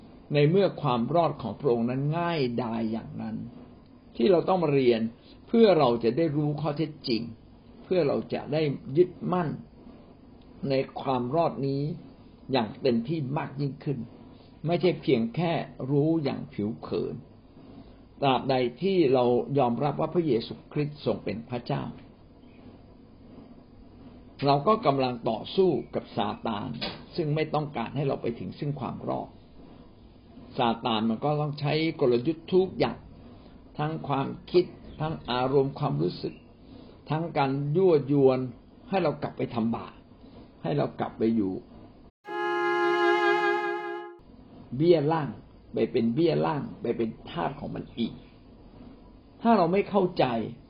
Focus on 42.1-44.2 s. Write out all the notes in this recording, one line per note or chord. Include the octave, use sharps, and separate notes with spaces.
F4 G#4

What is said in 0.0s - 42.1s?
ในเมื่อความรอดของพระองค์นั้นง่ายดายอย่างนั้นที่เราต้องมาเรียนเพื่อเราจะได้รู้ข้อเท็จจริงเพื่อเราจะได้ยึดมั่นในความรอดนี้อย่างเต็มที่มากยิ่งขึ้นไม่ใช่เพียงแค่รู้อย่างผิวเผินตราบใดที่เรายอมรับว่าพระเยซูคริสต์ทรงเป็นพระเจ้าเราก็กำลังต่อสู้กับซาตานซึ่งไม่ต้องการให้เราไปถึงซึ่งความรอดซาตานมันก็ต้องใช้กลยุทธ์ทุกอย่างทั้งความคิดทั้งอารมณ์ความรู้สึกทั้งการยั่วยวนให้เรากลับไปทำบาปให้เรากลับไปอยู่